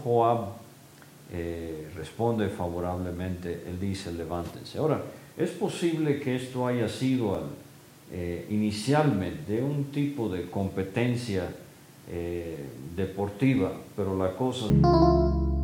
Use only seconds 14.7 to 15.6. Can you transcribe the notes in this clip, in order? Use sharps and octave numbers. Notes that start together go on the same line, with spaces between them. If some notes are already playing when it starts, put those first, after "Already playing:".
Already playing: C#2 C#3 E3 G#3
F4
E4
F4